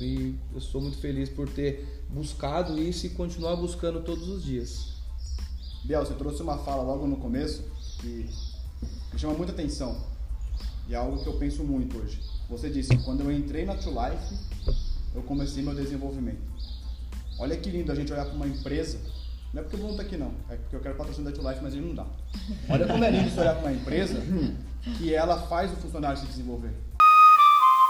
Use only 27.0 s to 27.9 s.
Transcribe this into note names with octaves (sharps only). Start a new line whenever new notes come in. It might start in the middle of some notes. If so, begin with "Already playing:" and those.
Already playing: D#6
D6
C6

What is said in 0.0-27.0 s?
E eu sou muito feliz por ter buscado isso e continuar buscando todos os dias. Biel, você trouxe uma fala logo no começo que me chama muita atenção. E é algo que eu penso muito hoje. Você disse, quando eu entrei na True Life, eu comecei meu desenvolvimento. Olha que lindo a gente olhar para uma empresa não é porque o Bruno tá aqui não, é porque eu quero patrocínio da Tio Life, mas ele não dá. Olha como é lindo você olhar para uma empresa que ela faz o funcionário se desenvolver.